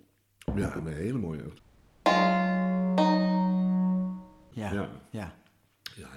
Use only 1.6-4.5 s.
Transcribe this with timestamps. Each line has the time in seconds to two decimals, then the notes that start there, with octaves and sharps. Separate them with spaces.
2.06 F#3 G#3 F4
2.98 D#4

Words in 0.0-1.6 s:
Ja, een hele mooie jeugd.